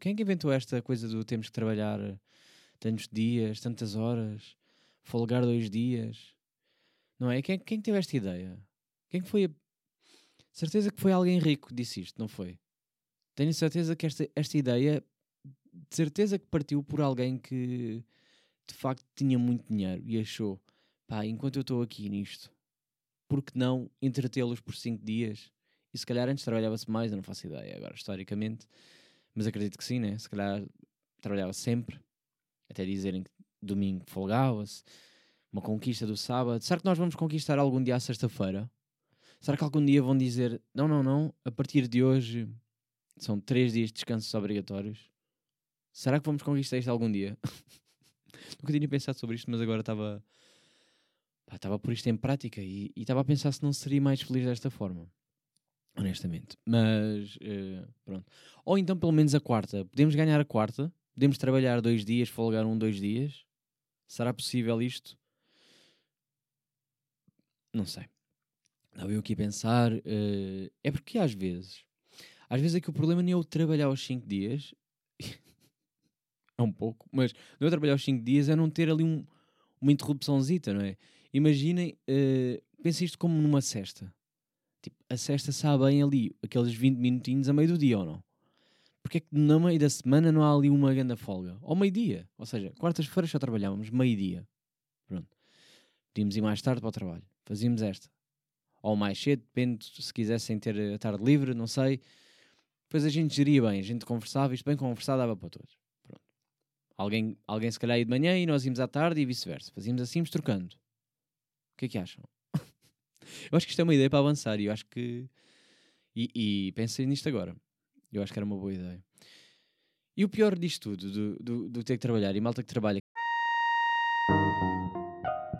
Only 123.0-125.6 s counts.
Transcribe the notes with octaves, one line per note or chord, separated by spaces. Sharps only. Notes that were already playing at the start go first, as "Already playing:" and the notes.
A#5
G2 D#3
F#2
F4
D#5 F5 F#5